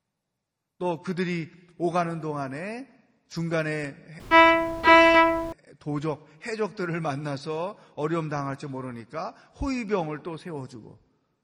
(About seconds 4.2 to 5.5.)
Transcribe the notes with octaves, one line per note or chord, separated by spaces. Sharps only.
E4
E4